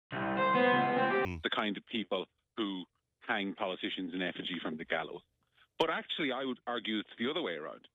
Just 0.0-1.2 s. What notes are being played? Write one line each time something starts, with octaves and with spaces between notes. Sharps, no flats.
C2
C5
B3
C#2
C4
G4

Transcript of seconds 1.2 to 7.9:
the kind of people who hang politicians in effigy from the gallows. But actually, I would argue it's the other way around.